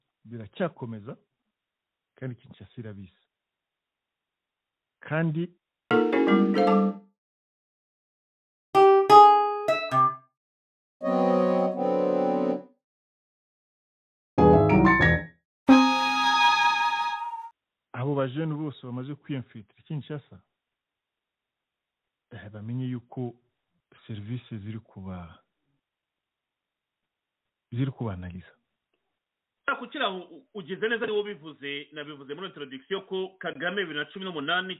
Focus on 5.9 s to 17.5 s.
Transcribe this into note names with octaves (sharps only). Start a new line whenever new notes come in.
A#3 D#4 F4 A4 A#4
C#4 E4 F#4 G#4 A#4 C#5
G3 G#3 B3 E4 A#4
D4 A4 C5 F5
G3 A4 A5 D6
G4
G#4
E5
C3
F#3 B3 C4 C#5 D#5
D3 F#3 B3 C4
E1 G2 B3 G#4 G#5
G#1 G#4 E5
C2 D#3 F#3 A#5 D7
C6 A6 C#7
E1 G#6 A#6
C4 G#5 A#5 D#6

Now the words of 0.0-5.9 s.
biracyakomeza kandi kinshasa irabizi kandi